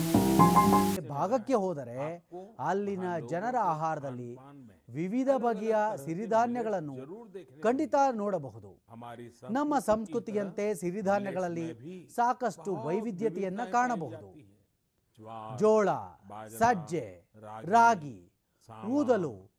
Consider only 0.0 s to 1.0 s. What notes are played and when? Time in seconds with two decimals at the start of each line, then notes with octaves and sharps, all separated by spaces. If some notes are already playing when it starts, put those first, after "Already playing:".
Already playing: E3
0.14 C2
0.39 F3 G#5 C6
0.55 G#5 C6
0.64 G2
0.73 G#5 C6